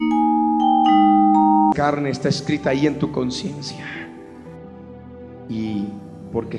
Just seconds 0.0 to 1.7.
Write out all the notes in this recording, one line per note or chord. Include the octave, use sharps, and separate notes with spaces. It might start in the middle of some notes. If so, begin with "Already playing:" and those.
Already playing: A#3 D#4
G#5
G5
G#3 D#4 G5
A#5